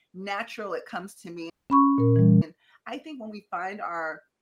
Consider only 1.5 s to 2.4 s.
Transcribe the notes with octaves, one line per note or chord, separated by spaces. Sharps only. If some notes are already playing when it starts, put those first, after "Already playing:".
C#4 B5 C#6
A#2 A#4
E3 G3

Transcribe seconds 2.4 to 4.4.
And I think when we find our